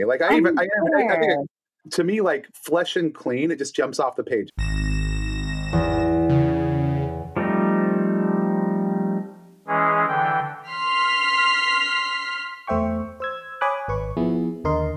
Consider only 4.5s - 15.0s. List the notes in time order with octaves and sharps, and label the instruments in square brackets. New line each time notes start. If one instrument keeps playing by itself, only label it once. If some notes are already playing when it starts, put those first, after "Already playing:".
[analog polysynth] G#1 A#6 E7
[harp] E2
[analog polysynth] C#3
[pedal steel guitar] F3 G3 A3 C4 D#4
[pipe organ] E3 G#3 C#4 G#4
D3 E3 G5
[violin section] C6 F6 B6 C7
[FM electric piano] E2 A3 C5 E5 G5 C#6
C5 E6 G#6
C#5 G#5 B5 D6 D#6 F#6
G#1 B4 C#6
F3 B3 E4 G#4
D#2 D3 A#4 D#5 C6